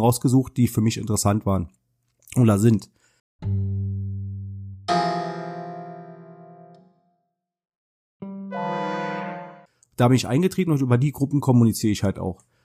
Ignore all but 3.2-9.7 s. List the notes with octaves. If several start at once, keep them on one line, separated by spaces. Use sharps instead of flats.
G2 G#3
C3 E3 F3 A#3 G#4
G3
D#3 F3 B4 C#5 F5 A5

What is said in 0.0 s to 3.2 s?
rausgesucht, die für mich interessant waren oder sind.